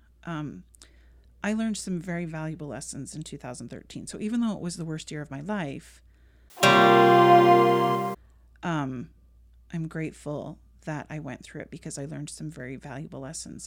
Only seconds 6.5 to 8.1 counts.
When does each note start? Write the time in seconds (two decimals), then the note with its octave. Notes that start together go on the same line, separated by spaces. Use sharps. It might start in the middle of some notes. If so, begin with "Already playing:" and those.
6.63 C3 G3 A#3 F4 C#5 C6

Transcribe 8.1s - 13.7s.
um, I'm grateful that I went through it because I learned some very valuable lessons.